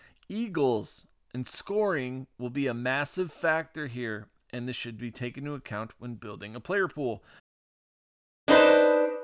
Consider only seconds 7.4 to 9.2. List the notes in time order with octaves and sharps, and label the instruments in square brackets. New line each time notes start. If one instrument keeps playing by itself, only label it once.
[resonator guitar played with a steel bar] D4 D#4 B4 C5